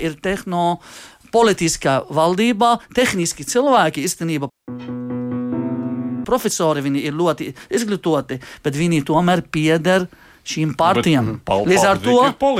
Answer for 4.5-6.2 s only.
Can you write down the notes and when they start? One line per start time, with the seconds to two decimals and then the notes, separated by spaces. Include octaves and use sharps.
4.68 B2
4.88 B2
5.10 B2
5.31 B2
5.52 A2 C3